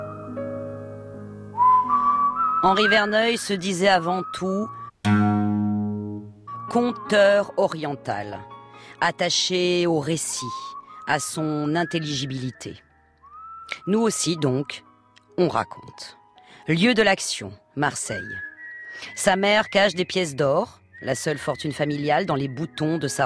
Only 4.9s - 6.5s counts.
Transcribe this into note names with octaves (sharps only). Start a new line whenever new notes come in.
G#2